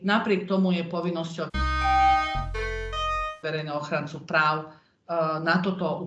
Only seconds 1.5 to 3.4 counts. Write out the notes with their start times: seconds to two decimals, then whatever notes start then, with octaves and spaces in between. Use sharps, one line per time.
1.54 C2 D#4
1.79 E5 G5 D6
2.35 F1
2.55 A3 B4
2.93 D#5